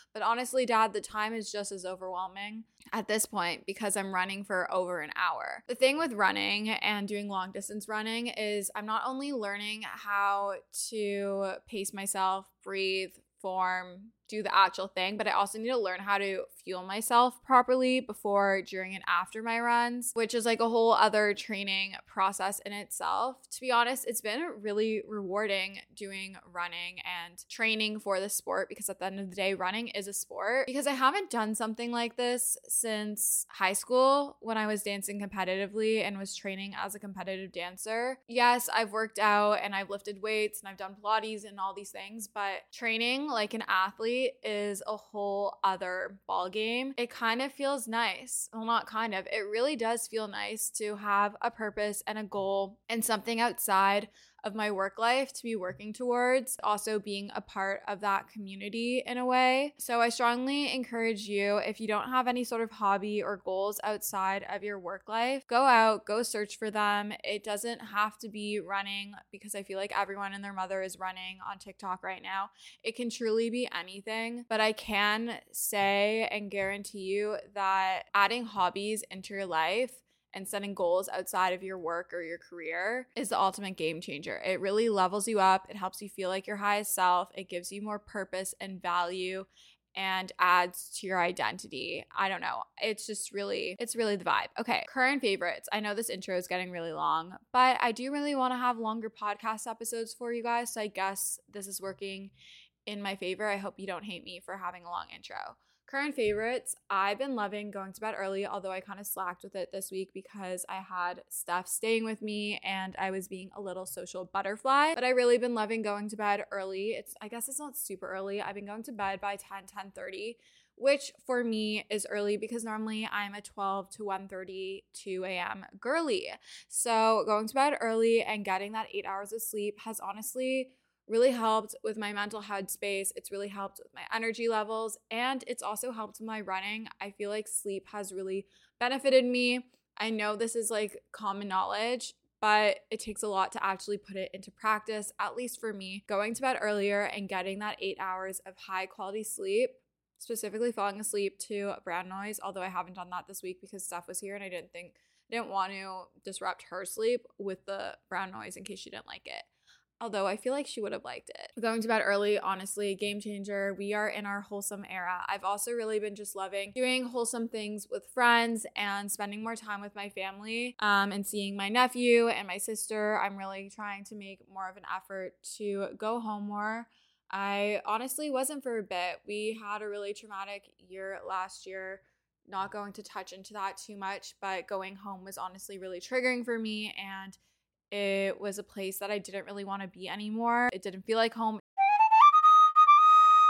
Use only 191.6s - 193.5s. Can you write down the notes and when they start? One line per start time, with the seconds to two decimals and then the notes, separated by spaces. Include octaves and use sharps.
191.78 G5
191.88 G#5
191.99 A5
192.11 A5
192.21 D6
192.32 D#6
192.43 D#6
192.76 D#6
192.87 D6
192.98 D#6